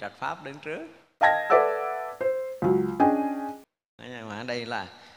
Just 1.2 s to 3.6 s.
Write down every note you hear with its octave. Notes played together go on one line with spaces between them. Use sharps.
D#5 F5 G5 A5 G#6 A#6
A4 B4 D5 E5 F#5 E6
C5
C#2 F#3
C#4 D4 G#4 D#5 G5 G#5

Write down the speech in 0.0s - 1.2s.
Trạch pháp đứng trước.